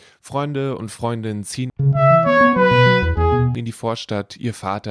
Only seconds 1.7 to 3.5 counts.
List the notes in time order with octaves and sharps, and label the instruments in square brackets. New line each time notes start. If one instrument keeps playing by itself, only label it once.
[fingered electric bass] C#3
[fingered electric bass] C#3 [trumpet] E5
[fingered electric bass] E3
[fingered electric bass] B3 [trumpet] C#5
[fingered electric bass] B3
[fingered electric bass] F#3 [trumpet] B4
[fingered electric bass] B2
F#3
E2
[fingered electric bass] E2 [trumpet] G#4
[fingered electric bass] B2